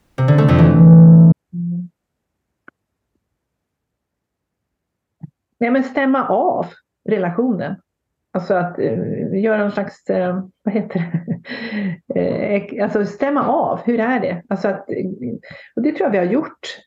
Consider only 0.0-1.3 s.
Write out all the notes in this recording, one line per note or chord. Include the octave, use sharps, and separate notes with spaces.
C3
D3
A3
F2
E3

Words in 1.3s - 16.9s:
Mm. Nej, men stämma av relationen. Alltså att uh, göra någon slags, uh, vad heter det, uh, alltså stämma av, hur är det? Alltså att, och det tror jag vi har gjort